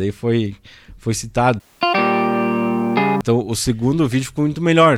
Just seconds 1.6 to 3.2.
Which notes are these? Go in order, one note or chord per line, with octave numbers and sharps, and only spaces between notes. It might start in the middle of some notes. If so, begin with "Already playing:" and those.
F4
A#2 G3 G4
C#3 G3 G#4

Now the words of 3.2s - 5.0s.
Então o segundo vídeo ficou muito melhor.